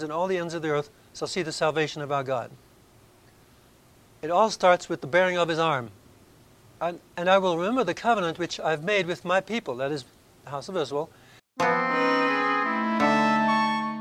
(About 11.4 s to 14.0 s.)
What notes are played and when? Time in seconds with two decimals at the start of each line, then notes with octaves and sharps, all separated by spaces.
11.60 F3 B3 C4
11.89 C#4 D#4 B4
12.29 G#4
12.65 A3 D#4 E4
13.00 D3 E5 A5
13.48 C#6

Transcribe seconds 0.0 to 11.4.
and all the ends of the earth shall see the salvation of our God. It all starts with the bearing of his arm. And, and I will remember the covenant which I have made with my people, that is, the house of Israel,